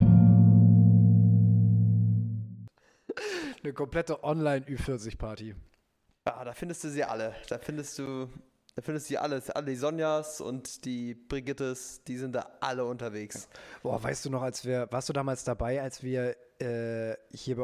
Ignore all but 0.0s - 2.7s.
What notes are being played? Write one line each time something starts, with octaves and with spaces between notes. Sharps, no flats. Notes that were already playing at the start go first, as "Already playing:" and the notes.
A2 F3 F#3 A#3